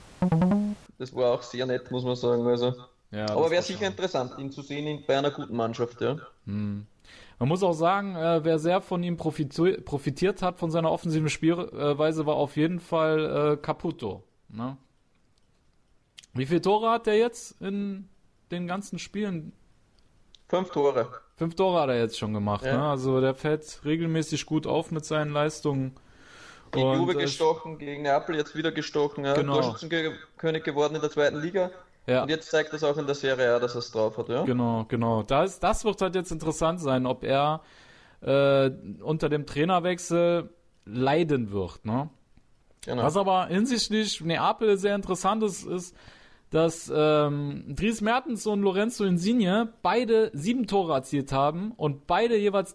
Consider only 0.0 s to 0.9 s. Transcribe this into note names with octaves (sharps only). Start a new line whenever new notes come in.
F#3
E3
F#3
G#3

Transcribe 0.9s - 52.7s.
Das war auch sehr nett, muss man sagen. Also. Ja, Aber wäre sicher interessant, ihn zu sehen bei einer guten Mannschaft, ja. Hm. Man muss auch sagen, äh, wer sehr von ihm profitiert, profitiert hat, von seiner offensiven Spielweise, war auf jeden Fall äh, Caputo. Ne? Wie viele Tore hat er jetzt in den ganzen Spielen? Fünf Tore. Fünf Tore hat er jetzt schon gemacht. Ja. Ne? Also der fällt regelmäßig gut auf mit seinen Leistungen. Gegen und, Juve gestochen, gegen Neapel jetzt wieder gestochen. Ja. Genau. Torschützenkönig geworden in der zweiten Liga. Ja. Und jetzt zeigt das auch in der Serie A, dass er es drauf hat. Ja? Genau, genau. Das, das wird halt jetzt interessant sein, ob er äh, unter dem Trainerwechsel leiden wird. Ne? Genau. Was aber hinsichtlich Neapel sehr interessant ist, ist, dass ähm, Dries Mertens und Lorenzo Insigne beide sieben Tore erzielt haben und beide jeweils